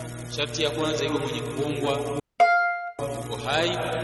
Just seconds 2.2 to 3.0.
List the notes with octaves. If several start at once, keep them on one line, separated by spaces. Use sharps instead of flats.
F5